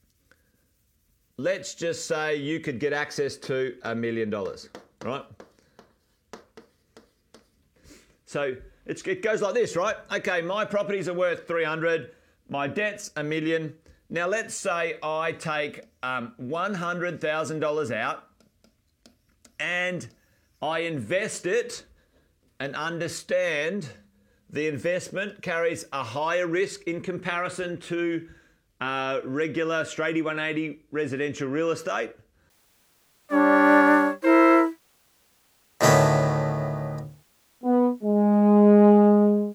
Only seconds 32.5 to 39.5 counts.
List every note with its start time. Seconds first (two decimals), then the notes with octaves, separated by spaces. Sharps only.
33.31 G3 D4 C#5
34.24 E4 A#4 C5
35.81 D2 A2 D#3 A3 B3 C#4
37.64 B3
38.03 G#3